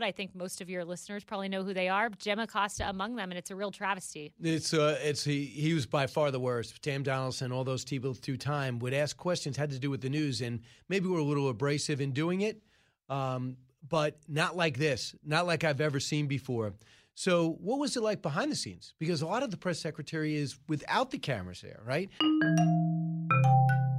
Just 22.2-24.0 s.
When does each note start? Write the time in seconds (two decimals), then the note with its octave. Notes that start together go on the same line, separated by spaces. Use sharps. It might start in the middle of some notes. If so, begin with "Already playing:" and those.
22.21 D#4
22.41 E3
22.58 F5
23.31 C3
23.44 G5
23.69 F#6